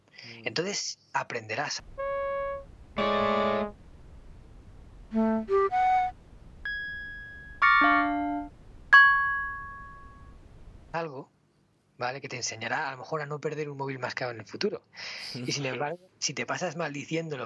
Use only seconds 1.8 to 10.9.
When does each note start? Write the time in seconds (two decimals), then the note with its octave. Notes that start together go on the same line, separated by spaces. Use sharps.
1.99 C#5
2.98 G#3 A3 C#5 D5
5.12 A3
5.49 G4
5.71 F#5
6.65 G#6
7.62 C#6 D6 F6 A6 A#6 C#7
7.81 D4 F5
8.93 C#6 G#6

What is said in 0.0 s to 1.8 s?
Mm. Entonces aprenderás